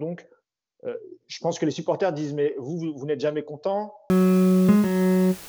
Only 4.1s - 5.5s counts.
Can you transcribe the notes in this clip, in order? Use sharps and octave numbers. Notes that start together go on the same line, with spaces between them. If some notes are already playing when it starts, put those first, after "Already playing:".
Already playing: F#3
G#3
F#3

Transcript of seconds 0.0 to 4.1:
Donc, euh, je pense que les supporters disent Mais vous, vous, n'êtes jamais content.